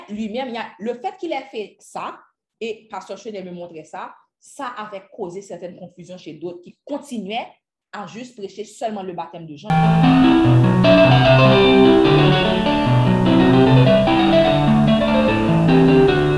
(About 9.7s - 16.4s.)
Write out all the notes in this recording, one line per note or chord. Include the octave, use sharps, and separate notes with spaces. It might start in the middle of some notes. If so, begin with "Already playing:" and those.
Already playing: E3 G5
A3
C4 F#5
E4
B2
F#3
D4 E5
E5
C3
F#5
C3 E5
C5
G3
G4
C4
E4
D3 G4
F#4
F#3
F#4
A3
D4
B2
F#3
C4 E4
F#4
C3
G4
C3 A4
B4
G3 E5
E4 G5
F#5
D3
E5
D3 F#5
A3
A3 E5
D5
D4
C5
A2 A4
E3
C4 G4
D3 G4
D3 F#4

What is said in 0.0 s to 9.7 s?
lui-même, le fait qu'il ait fait ça, et Pasteur Chenet me montrait ça, ça avait causé certaines confusions chez d'autres qui continuaient à juste prêcher seulement le baptême de Jean.